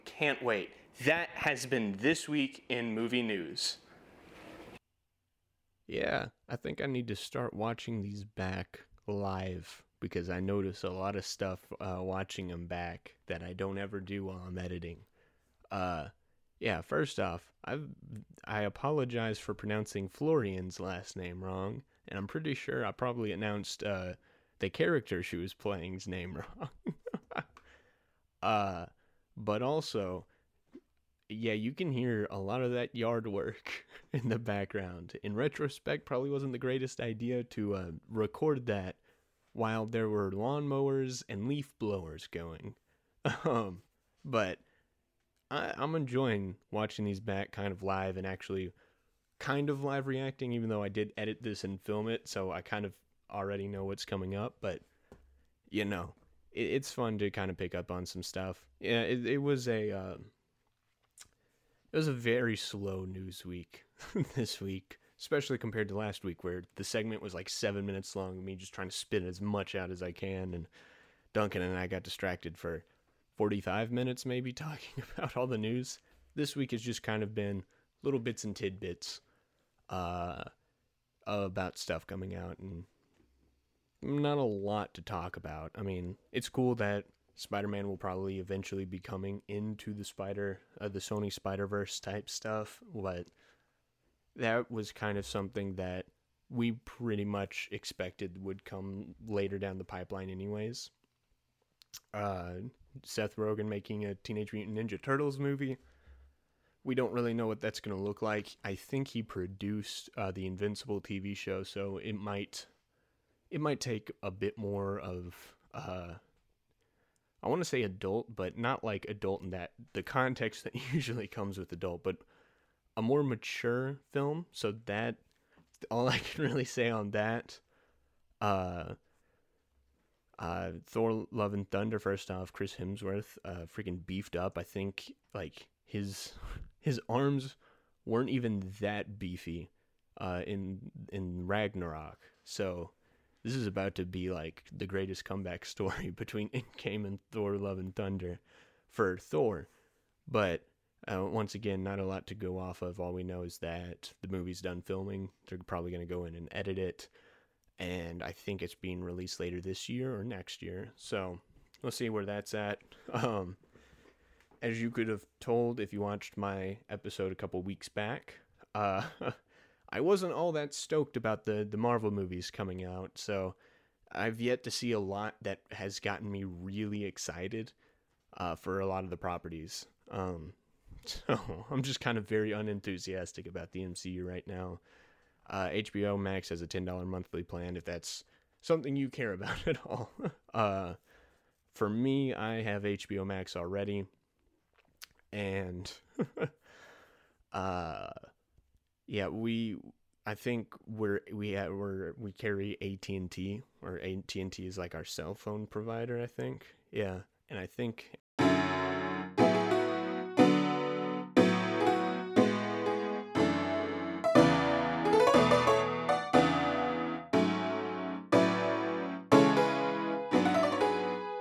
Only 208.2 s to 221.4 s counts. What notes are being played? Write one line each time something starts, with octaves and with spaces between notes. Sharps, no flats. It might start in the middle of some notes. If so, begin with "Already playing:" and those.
F#2 D3 F#3 C#4 E4
A2 F#3 B3 E4 G#4
G#4
F#4
D3 F#3 B3 D4
A2 F#3 B3
G#4
F#4
A2 G#3 B3
G#4
F#2 E3 A3 D4
E5
E2 C#3 E3 B3 B4 D5
G#4
A4
B4
C#5
E2 B2 A3 B4 D5
B4 D5
A4 C#5
D5 F#5
E2 C#3 E3 B3 D4 D5 F#5
G#2 F#3 A3 C#4
A2 F#3 C#4 E4 B4 D5
C#3 E3 G#3 C#4 A4 C#5
G#4 B4
G#2 F#3 B3 D4
F#5
E5
D5
C#5
G#4 B4